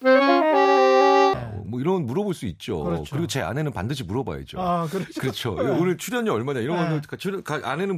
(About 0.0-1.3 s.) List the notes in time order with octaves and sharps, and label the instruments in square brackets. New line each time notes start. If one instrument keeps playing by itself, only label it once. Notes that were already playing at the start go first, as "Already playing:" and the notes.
[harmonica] C4 [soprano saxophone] C5
[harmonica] C#4 [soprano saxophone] C#5
[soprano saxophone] F4
D#4
[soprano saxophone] C#4 [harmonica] G4
[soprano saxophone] C#4
C4
C#4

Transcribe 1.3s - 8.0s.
네. 뭐 이런 건 물어볼 수 있죠. 그렇죠. 리고제 아내는 반드시 물어봐야죠. 아, 그렇죠. 그렇죠. 네. 오늘 출연료 얼마냐 이런 네. 거는 가- 아내는